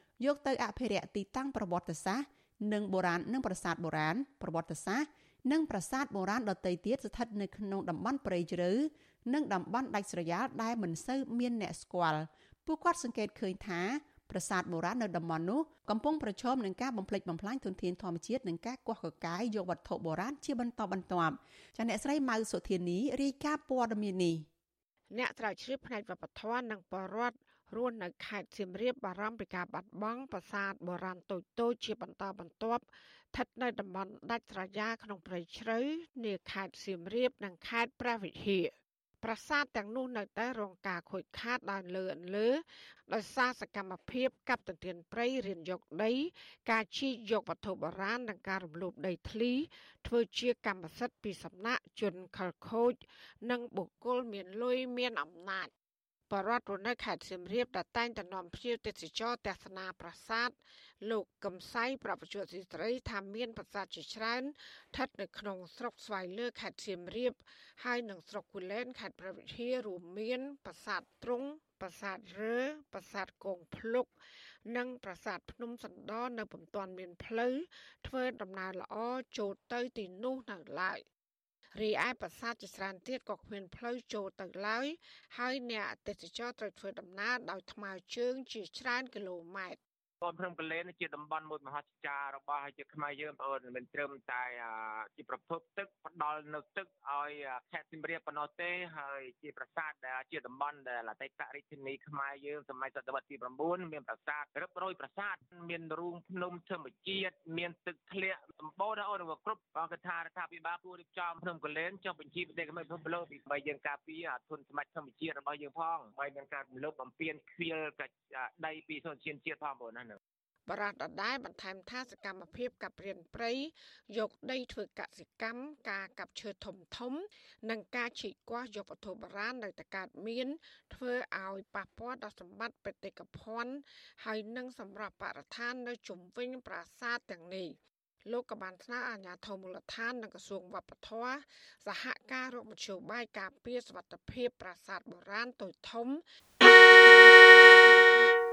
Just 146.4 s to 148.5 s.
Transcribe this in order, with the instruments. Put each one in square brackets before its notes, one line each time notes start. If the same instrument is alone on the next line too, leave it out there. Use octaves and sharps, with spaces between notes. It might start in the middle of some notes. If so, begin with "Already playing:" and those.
[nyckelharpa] F#4 A#4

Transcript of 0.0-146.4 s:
យកទៅអភិរក្សទីតាំងប្រវត្តិសាស្ត្រនិងបុរាណនិងប្រាសាទបុរាណប្រវត្តិសាស្ត្រនិងប្រាសាទបុរាណដទៃទៀតស្ថិតនៅក្នុងតំបន់ព្រៃជ្រៅនិងតំបន់ដាច់ស្រយាលដែលមិនសូវមានអ្នកស្គាល់ពួកគាត់សង្កេតឃើញថាប្រាសាទបុរាណនៅតំបន់នោះកំពុងប្រឈមនឹងការបំផ្លិចបំផ្លាញធនធានធម្មជាតិនិងការកោះកកាយយកវត្ថុបុរាណជាបន្តបន្ទាប់ចាអ្នកស្រីម៉ៅសុធានីរាយការណ៍ព័ត៌មាននេះអ្នកត្រាវជ្រាវផ្នែកវប្បធម៌និងបរដ្ឋរស់នៅខេត្តសៀមរាបបារម្ភពីការបាត់បង់ប្រាសាទបុរាណតូចៗជាបន្តបន្ទាប់ស្ថិតនៅតំបន់ដាច់ស្រយាលក្នុងព្រៃជ្រៅនាខេត្តសៀមរាប និងខេត្តព្រះវិហារប្រាសាទទាំងនោះនៅតែរងការខូចខាតដោយលើអន្លើដោយសារសកម្មភាពកັບទន្ទ្រានព្រៃរៀនយកដីការជីកយកវត្ថុបុរាណនិងការរំលោភដីធ្លីធ្វើជាកម្មសិទ្ធិពីសំណាក់ជនខិលខូចនិងបុគ្គលមានលុយមានអំណាចបរដ្ឋរនៅខេត្តសៀមរាបដែលតែងតែនាំភ្ញៀវទេសចរទស្សនាប្រាសាទលោកកំសៃប្រពន្ធស៊ីស្រីថាមានប្រាសាទជាច្រើនស្ថិតនៅក្នុងស្រុកស្វាយលើខេត្តសៀមរាបហើយនិងស្រុកគូលែនខេត្តព្រះវិហាររួមមានប្រាសាទទ្រង់ប្រាសាទរើប្រាសាទកងភ្លុកនិងប្រាសាទភ្នំសណ្ដនៅពុំទាន់មានផ្លូវធ្វើដំណើរល្អចូលទៅទីនោះនៅឡើយរីឯប្រាសាទជាច្រើនទៀតក៏គ្មានផ្លូវចូលទៅឡើយហើយអ្នកទេសចរត្រូវធ្វើដំណើរដោយថ្មើរជើងជាច្រើនគីឡូម៉ែត្រកូនភ្នំកលែនជាតំបន់មួយមហិច្ឆតារបស់ជាខ្មែរយើងបងប្អូនមិនត្រឹមតែជាប្រភពទឹកផ្ដល់នៅទឹកឲ្យ ខេត្តសៀមរាបប៉ុណ្ណោះទេហើយជាប្រាសាទដែលជាតំបន់ដែលអតីតរាជធានីខ្មែរយើងសម័យសតវត្សទី9មានប្រាសាទរឹបរយប្រាសាទ មានរូងភ្នំធម្មជាតិមានទឹកធ្លាក់សម្បូរដល់អូនគ្រប់បងកថារដ្ឋាភិបាលគួររៀបចំភ្នំកលែនចុះបញ្ជីប្រទេសកម្ពុជាពិភពលោកពីបីយើងការពារធនសម្បត្តិធម្មជាតិរបស់យើងផងហើយមានការរំលោភបំពានខ្វៀលដីពីធនធានជាតិផងបងណាបរាដដែលបន្ថែមថាសកម្មភាពកាប់រៀនព្រៃយកដីធ្វើកសិកម្មការកាប់ឈើធំធំនិងការជីកគាស់យកវត្ថុបុរាណនៅតែកើតមានធ្វើឲ្យប៉ះពាល់ដល់សម្បត្តិបេតិកភណ្ឌហើយនិងសម្រាប់បរិស្ថាននៅជុំវិញប្រាសាទទាំងនេះលោកក៏បានថ្នាក់អាជ្ញាធរមូលដ្ឋាននិងក្រសួងវប្បធម៌សហការរកមធ្យោបាយការពារសវត្ថិភាពប្រាសាទបុរាណតូចធំ